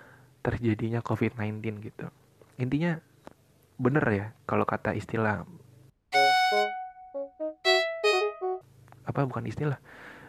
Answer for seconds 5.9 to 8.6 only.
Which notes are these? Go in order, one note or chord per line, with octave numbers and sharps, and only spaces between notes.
C#3 F#5
G#3
C#4
D#4
F#4 E5
G#4 D#5
F#4
G#4
F#4